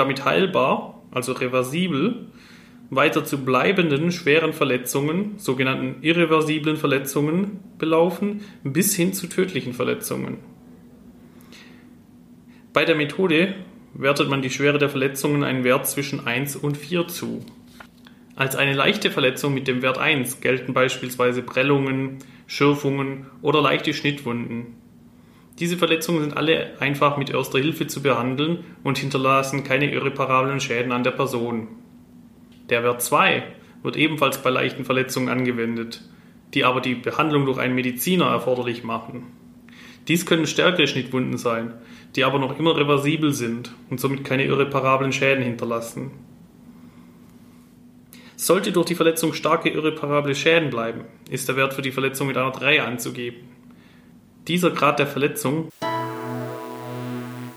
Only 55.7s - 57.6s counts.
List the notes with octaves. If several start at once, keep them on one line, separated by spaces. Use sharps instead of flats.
B2 E4 A4 B5